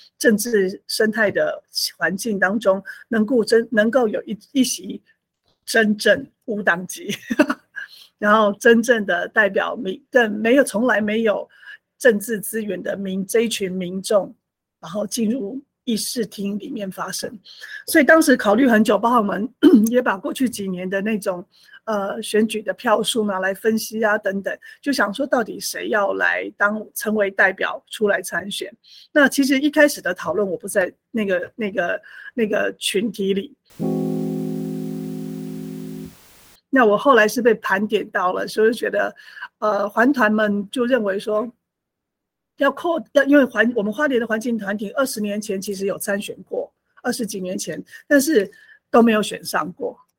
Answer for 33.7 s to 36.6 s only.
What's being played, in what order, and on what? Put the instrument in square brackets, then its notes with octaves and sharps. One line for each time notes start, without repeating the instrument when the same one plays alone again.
[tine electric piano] E3 G#3 C4 F#4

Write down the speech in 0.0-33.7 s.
政治生态的环境当中，能够真能够有一一席。真正无党籍，然后真正的代表民，但没有从来没有政治资源的民这一群民众，然后进入议事厅里面发声。所以当时考虑很久，包括我们也把过去几年的那种呃选举的票数拿来分析啊等等，就想说到底谁要来当成为代表出来参选。那其实一开始的讨论，我不在那个那个那个群体里。